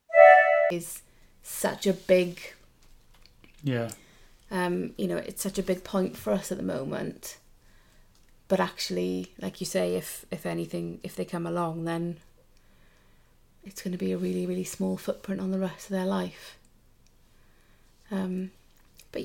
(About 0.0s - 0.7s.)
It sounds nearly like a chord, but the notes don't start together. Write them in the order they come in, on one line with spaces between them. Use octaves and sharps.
E5 D5 F#5